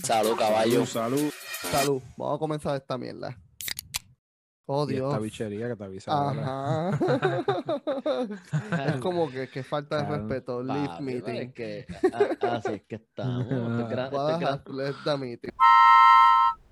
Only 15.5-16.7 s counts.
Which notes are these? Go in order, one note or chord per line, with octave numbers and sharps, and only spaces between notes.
A#5 C6 E6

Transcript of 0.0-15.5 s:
Salud, caballo. salud. Salud. Vamos a comenzar esta mierda. Oh, Y esta Dios. bichería que te avisa. ahora. Ajá. es como que, que falta de respeto. Leave Papi, meeting. es que a- así es que estamos. Esto es, gran, esto es, gran- Guadalupe, let the meeting.